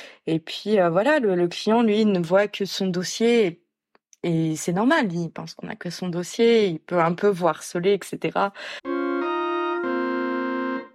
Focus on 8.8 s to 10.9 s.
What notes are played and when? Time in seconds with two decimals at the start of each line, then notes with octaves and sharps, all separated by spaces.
8.85 C#4 F4 C5
9.21 D#4 A#5 D#6
9.83 A#3 C4 C5